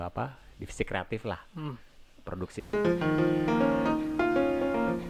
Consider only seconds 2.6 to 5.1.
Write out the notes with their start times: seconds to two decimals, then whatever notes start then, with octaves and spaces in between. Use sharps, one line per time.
2.73 G#3
2.85 F3
3.01 D#3
3.18 F3
3.48 A#3
3.60 C#4
3.85 D#4
4.19 F4
4.36 C#4
4.61 C#4
4.74 A#3
4.87 F3